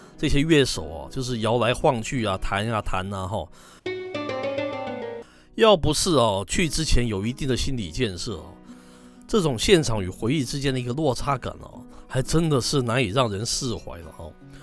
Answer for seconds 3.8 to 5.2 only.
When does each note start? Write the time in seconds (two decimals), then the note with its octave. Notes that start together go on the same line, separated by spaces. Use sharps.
3.86 F#4
4.15 D4
4.29 C4
4.43 C#4
4.58 D4
4.73 C4
4.87 B3
5.02 A#3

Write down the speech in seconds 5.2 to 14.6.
要不是哦，去之前有一定的心理建设哦，这种现场与回忆之间的一个落差感哦，还真的是难以让人释怀了哈。